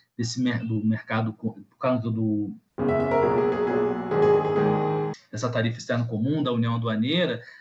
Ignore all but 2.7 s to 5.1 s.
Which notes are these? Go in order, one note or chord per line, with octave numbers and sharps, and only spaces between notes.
F#1 E2 C#3 G#3
E5
E5
A#4
B1 A#2 F#3 G#4
G#4
G#4
B1 A#2 F#3 G#4
A#1 G#2 D#3 G#3 G#4
G#4
G#4
G#4
A#1 G#2 D#3 G#3 G#4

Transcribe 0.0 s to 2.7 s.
desse do mercado, por causa do,